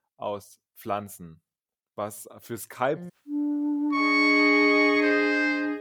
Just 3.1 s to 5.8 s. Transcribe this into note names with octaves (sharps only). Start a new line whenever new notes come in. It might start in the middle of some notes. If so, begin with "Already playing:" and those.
D4
G#4 D#5 C#6
C5